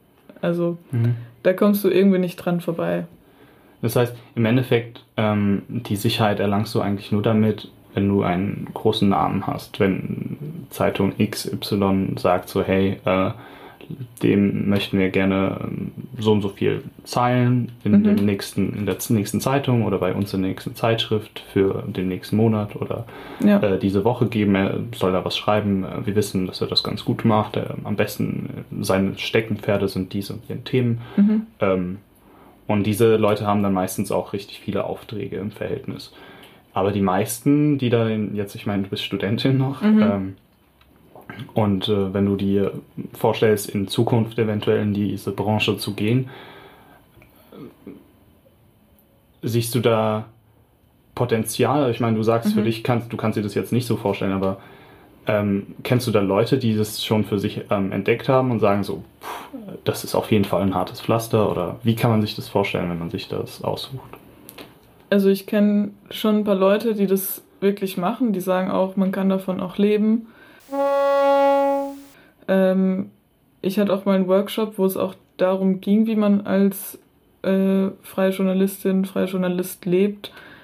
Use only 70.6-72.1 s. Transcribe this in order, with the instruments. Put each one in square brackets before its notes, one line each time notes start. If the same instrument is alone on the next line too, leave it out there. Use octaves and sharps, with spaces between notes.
[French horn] C#4